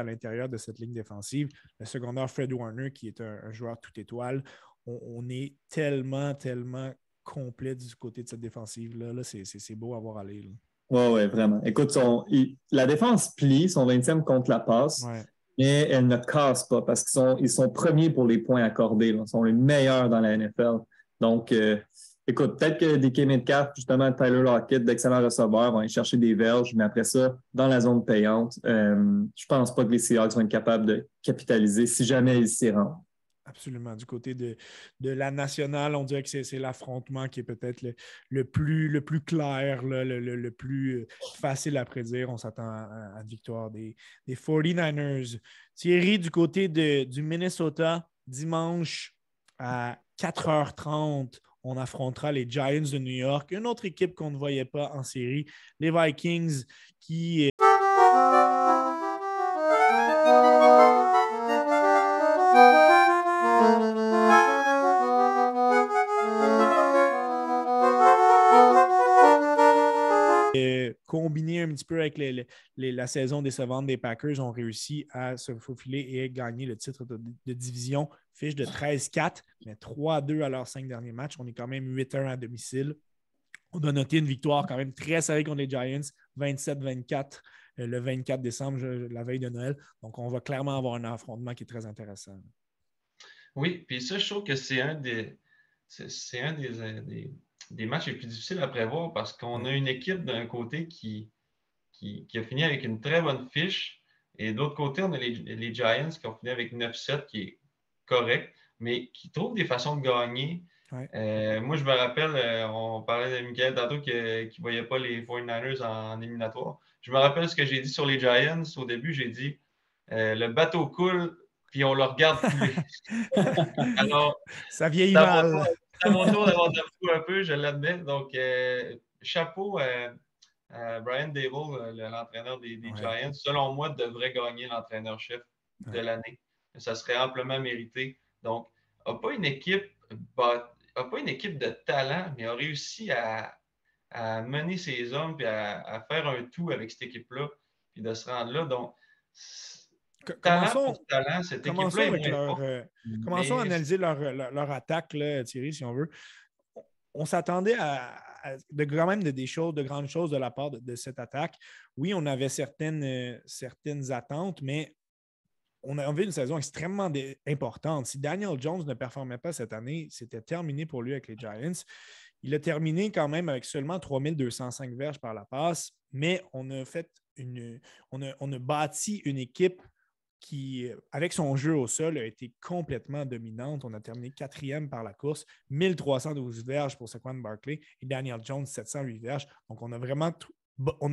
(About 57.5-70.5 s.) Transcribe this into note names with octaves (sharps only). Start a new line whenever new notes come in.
G4 A4
G4
F#4 A#4
C4
F#4 D5
C4
E4
E4
G4
G4
F#4
D#4
A4 F5
F#5
A#3 G5
G#5
D#4 A5
B3 D#6
D#4 B5
B3 C#6
A4 C6
F#4
A4 B5
A#3
D4 A#5
D4
F5
G4
F5
D4
D#4
F#4
B3 G5
D#4
F4
F4
F4
A#3
A3
A3
A3
F4
A4 G#5
C#4
C#4
F#4
B3
G4
B3
B3
G#4 F#5
G#4
F#5
G#4
F5
A3
C#4 F5
F4 E5
E5
C#4 D#5
F4 C#5
B3
E4
B3
B3
F#4 C5
A4
C5
F#4
A#4
A4
B3 A#4
F#4
C5
F#4
B4
F#4
B4
D4 A#4
D4
D4 A#4
D4
D4
G#4
F4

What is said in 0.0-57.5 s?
l'intérieur de cette ligne défensive. Le secondaire, Fred Warner, qui est un, joueur tout étoile. On, est tellement, tellement complet du côté de cette défensive-là. -là, c'est beau à voir aller. Oui, oui, vraiment. Écoute, la défense plie, son 20e contre la passe. Mais elle ne casse pas parce qu'ils sont, ils sont premiers pour les points accordés. Ils sont les meilleurs dans la NFL. Donc, euh, Écoute, peut-être que des Metcalf, justement, Tyler Lockett, d'excellents receveurs, vont aller chercher des verges, mais après ça, dans la zone payante, euh, je pense pas que les Seahawks vont être capables de capitaliser si jamais ils s'y rendent. Absolument. Du côté de, la nationale, on dirait que c'est l'affrontement qui est peut-être le, plus, clair, le, plus facile à prédire. On s'attend à, une victoire des, des 49ers. Thierry, du côté du Minnesota, dimanche à 4h30, on affrontera les Giants de New York, une autre équipe qu'on ne voyait pas en série, les Vikings qui,